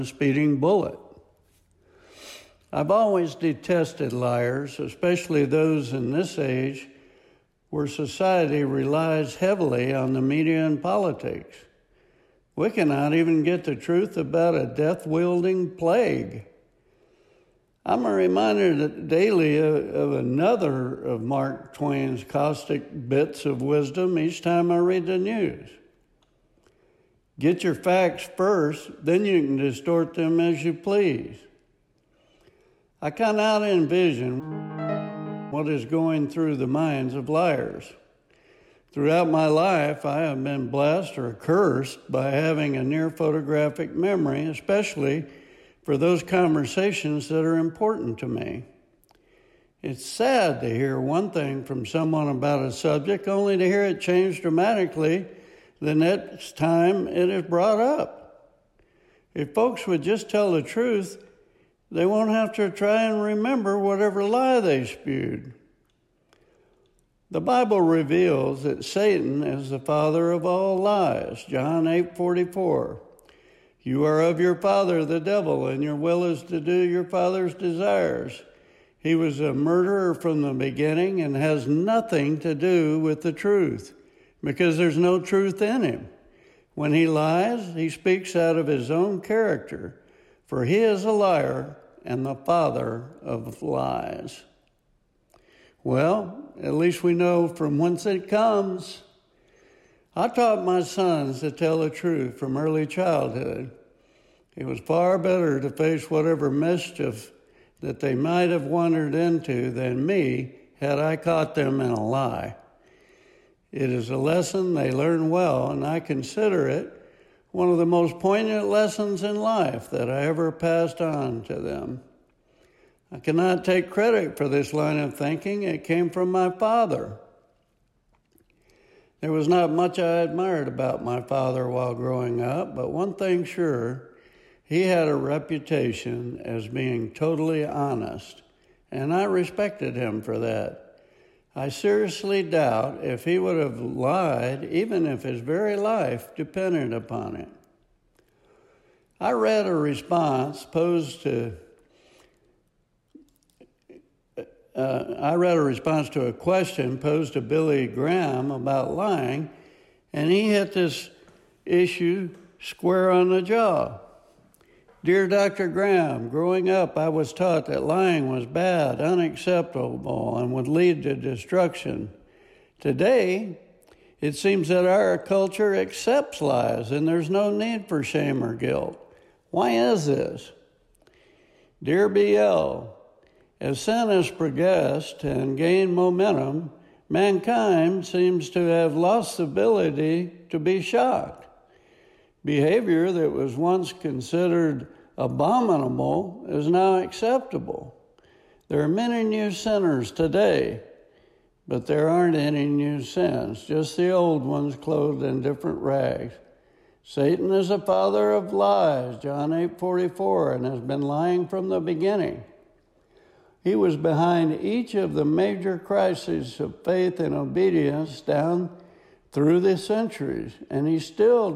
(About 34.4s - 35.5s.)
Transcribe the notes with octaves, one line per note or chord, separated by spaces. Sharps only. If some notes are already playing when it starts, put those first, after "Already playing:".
Already playing: D#3
G#3
D#3
E5
G#3 D#5
D#3
G#3